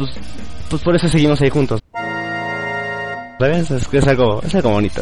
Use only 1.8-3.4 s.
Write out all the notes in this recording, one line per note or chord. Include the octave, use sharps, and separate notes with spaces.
E2 A2 F5 A#5